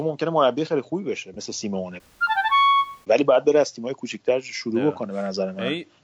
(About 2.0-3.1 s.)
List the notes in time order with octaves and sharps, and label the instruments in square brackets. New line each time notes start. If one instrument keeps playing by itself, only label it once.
[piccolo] F6
A5
G5
A5
C#6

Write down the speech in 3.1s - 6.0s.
ولی باید بره از تیم‌های کوچیک‌تر شروع بکنه به نظر من.